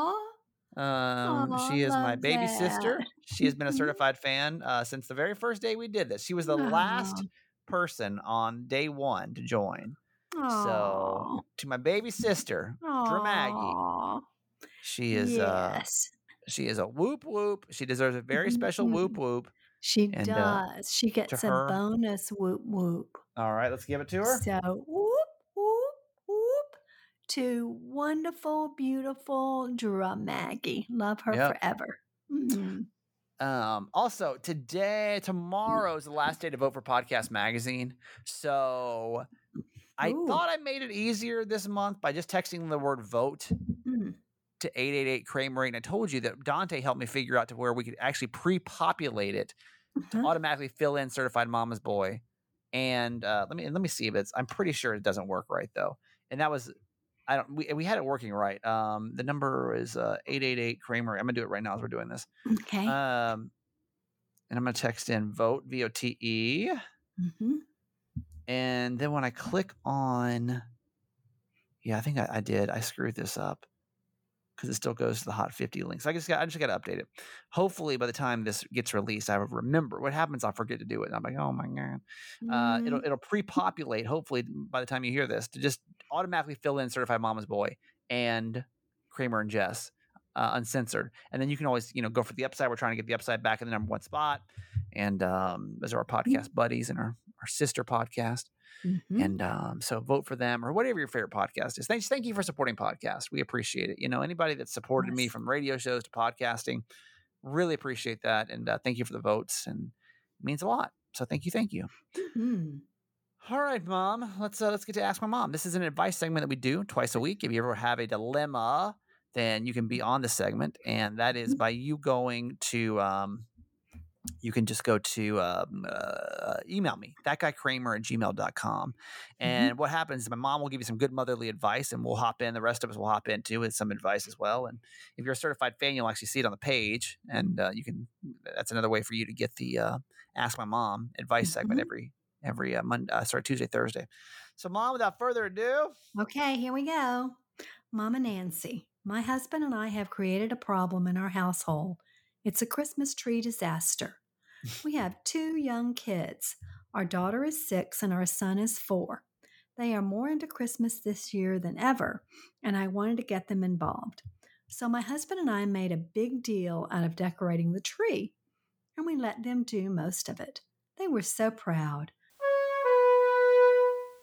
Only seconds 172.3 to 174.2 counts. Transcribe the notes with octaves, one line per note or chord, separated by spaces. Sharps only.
C#5
B4